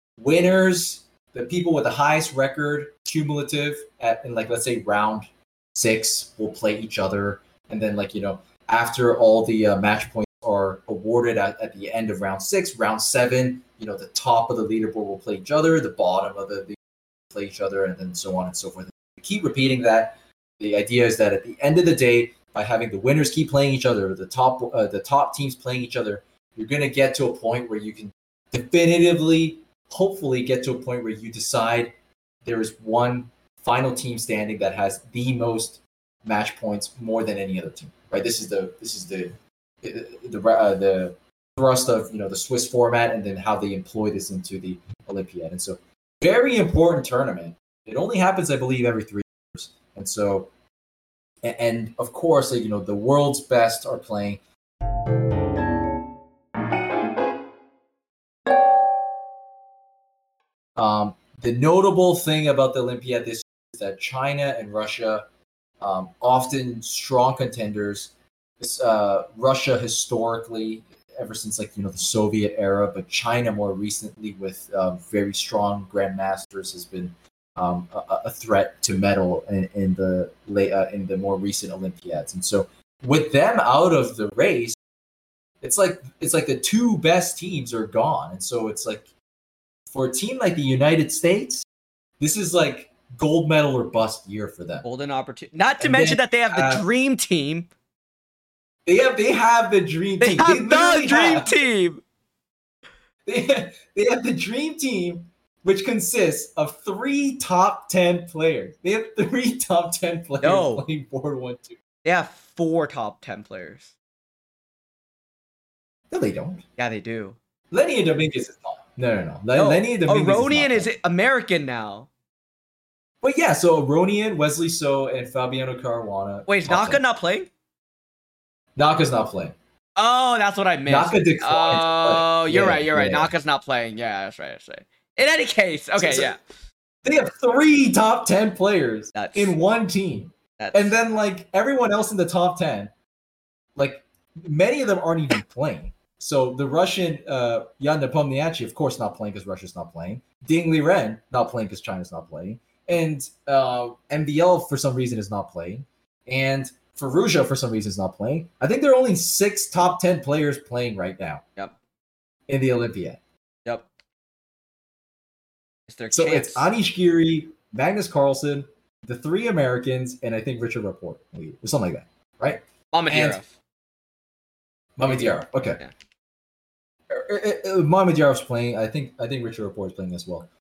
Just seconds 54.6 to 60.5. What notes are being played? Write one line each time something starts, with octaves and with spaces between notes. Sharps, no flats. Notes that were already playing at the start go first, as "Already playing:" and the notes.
F1 A2 F5
B2 D3 G3 E4 A4 C5
C#2 F#2 D4 D#5
B3 E4 D5 A5 G#6 A#6
C#5
A#1 A#2 D#4
F#3 D#4 F#4 F#5 D#7
D4 E4 F4 G4 G#4 C5
A#3
C4 C#4 F4 G#4 B4 C5
C#5 D5 G5